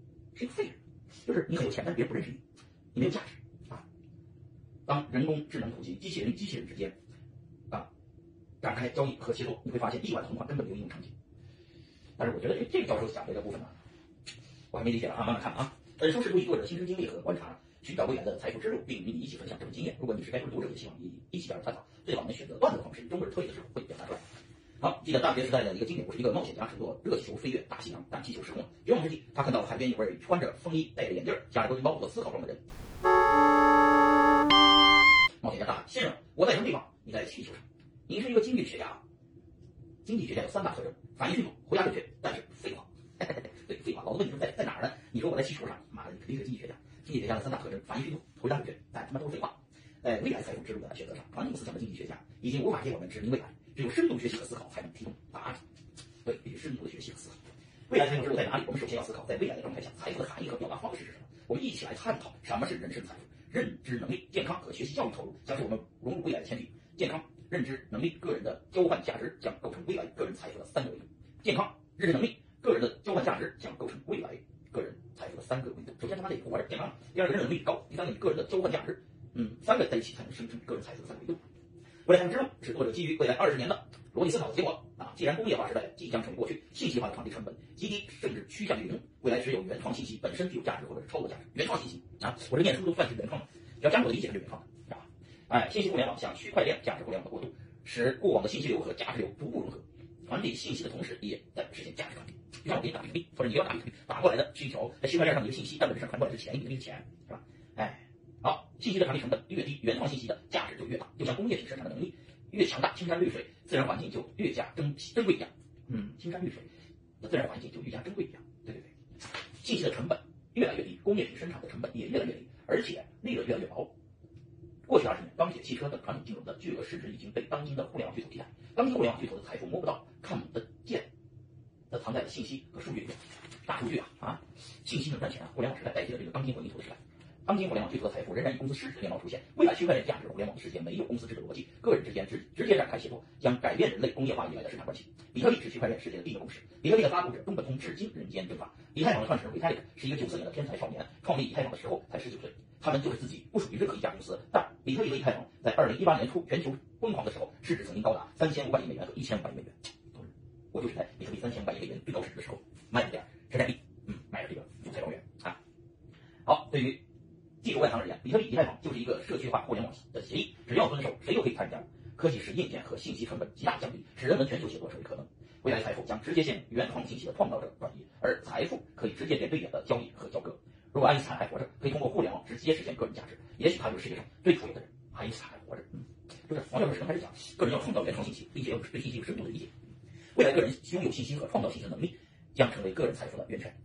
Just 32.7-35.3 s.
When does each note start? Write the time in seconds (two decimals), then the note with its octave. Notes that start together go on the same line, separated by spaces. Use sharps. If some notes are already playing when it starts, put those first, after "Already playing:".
33.04 F#4 G#4 A4 C#5
33.30 D4
34.51 G4 C6